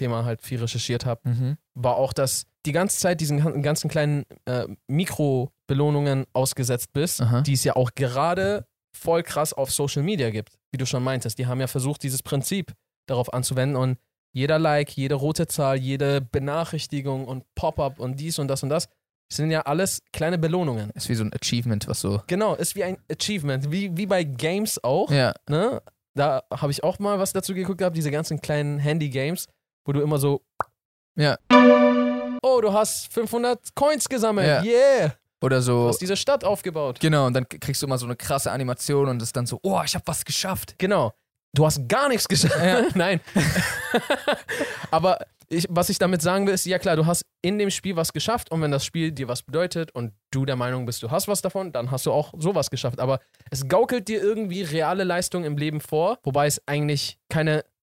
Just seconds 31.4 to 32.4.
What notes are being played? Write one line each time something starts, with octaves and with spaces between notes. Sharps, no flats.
B3 D5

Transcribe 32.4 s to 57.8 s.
oh, du hast 500 Coins gesammelt, Ja. yeah, oder du so. hast diese Stadt aufgebaut. Genau, und dann kriegst du immer so eine krasse Animation und ist dann so, oh, ich habe was geschafft. Genau. Du hast gar nichts geschafft. Ja. Nein. Aber ich, was ich damit sagen will, ist, ja klar, du hast in dem Spiel was geschafft und wenn das Spiel dir was bedeutet und du der Meinung bist, du hast was davon, dann hast du auch sowas geschafft. Aber es gaukelt dir irgendwie reale Leistung im Leben vor, wobei es eigentlich keine